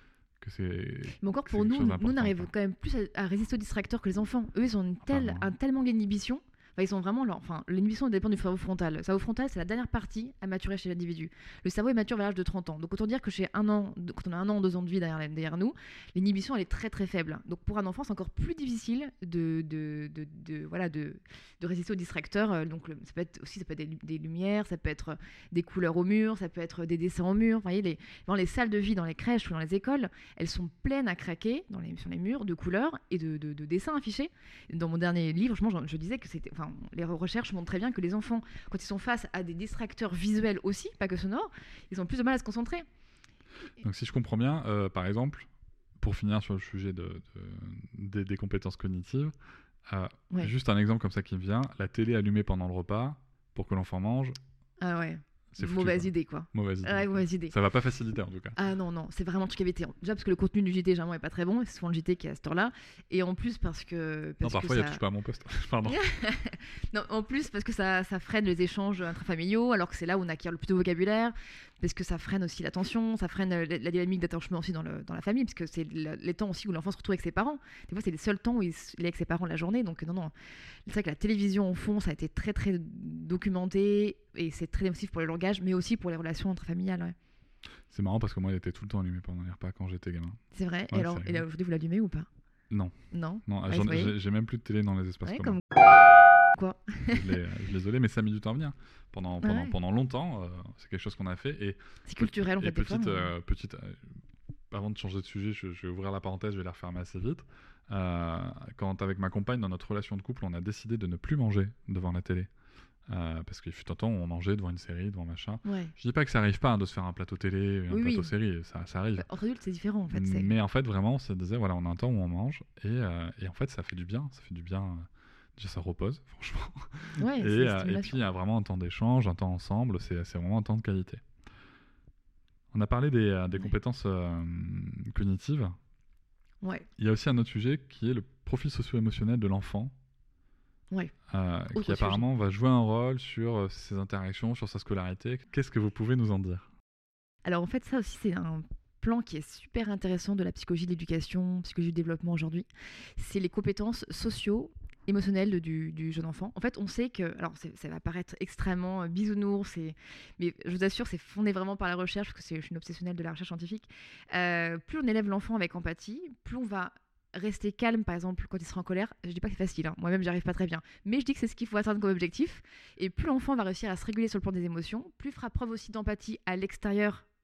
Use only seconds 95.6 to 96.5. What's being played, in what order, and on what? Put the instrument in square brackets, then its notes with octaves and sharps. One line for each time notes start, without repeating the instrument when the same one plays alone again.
[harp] G#6
G5
F5
D#6
F#6